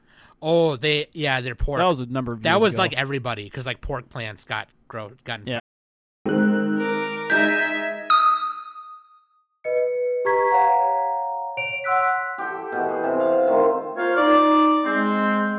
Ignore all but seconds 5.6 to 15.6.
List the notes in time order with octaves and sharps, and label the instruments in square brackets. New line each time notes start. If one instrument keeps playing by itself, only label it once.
[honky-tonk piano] D#3 C4 [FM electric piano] G#3 F#6
[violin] A#4 D6
[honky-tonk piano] G#3 D#4 [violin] D#5 E5 [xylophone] G6 [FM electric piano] G#6 B6
[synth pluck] D#6
[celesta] B4 D#5 C#7
G4 B4 A#5 C#6 G#6 B6
C#5 F5 F#5 A#5
C#5 D7 F7
F#5 C6 E6 F#6 B6
[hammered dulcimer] G4 A4 G5
B2 E3
G#4
C3
F5
D#3 A3 F4
[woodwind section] A#3 F4 C5 C#5 F5
D#4 D5
G#3 C4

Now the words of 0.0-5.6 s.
Oh, they yeah, their pork. That was a number of that was ago. like everybody because like pork plants got grow got Yeah.